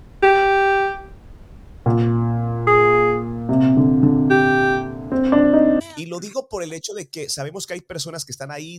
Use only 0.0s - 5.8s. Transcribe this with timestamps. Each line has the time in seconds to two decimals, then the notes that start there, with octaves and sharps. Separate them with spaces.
0.23 G4
1.86 A#2
2.67 G#4
3.49 C3
3.77 D3
4.03 D3
4.30 G4
5.12 C4
5.32 D4
5.53 D#4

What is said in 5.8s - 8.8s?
Y lo digo por el hecho de que sabemos que hay personas que están ahí